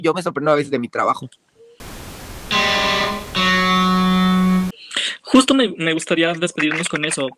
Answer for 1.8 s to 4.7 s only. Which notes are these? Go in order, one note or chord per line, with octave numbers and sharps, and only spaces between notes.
G3 G#3
F#3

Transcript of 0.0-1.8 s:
yo me sorprendo a veces de mi trabajo.